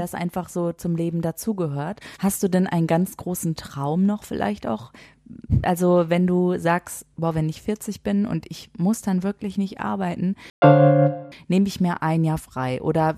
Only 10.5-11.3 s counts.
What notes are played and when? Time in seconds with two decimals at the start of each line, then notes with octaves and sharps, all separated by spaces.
10.62 D3 D4 C5 C#5 F5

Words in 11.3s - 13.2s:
nehme ich mir ein Jahr frei oder